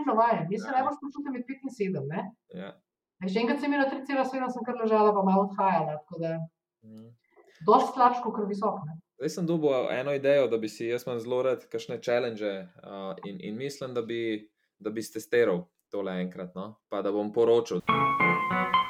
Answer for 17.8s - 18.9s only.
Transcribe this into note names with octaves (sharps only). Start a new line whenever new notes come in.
C#3 E3 A3 C#6
D3 F3 G#3 B3 C6
F#3 B3
C6